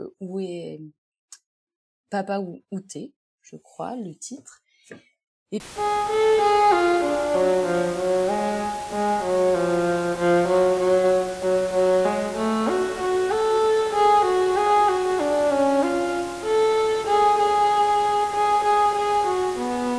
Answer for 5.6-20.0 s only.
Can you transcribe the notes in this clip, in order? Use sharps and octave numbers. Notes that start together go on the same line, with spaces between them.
G#4
A4
G#4
F4
D4
F#3
F3
F#3
G#3
G#3
F#3
F3
F3
F#3
F#3
F#3
F#3
G#3
A3
F#4
F#4
A4
G#4
F#4
G#4
F#4
D4
C#4
F4
A4
G#4
G#4
G#4
G#4
G#4
F#4
B3